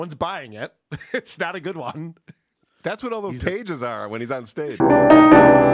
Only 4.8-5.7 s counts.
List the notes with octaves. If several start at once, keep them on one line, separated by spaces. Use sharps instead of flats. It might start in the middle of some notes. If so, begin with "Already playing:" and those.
Already playing: C#2 C3 E3
D4
D#4
C#2 C3 E3 D4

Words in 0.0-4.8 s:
one's buying it. it's not a good one. That's what all those pages are when he's on stage.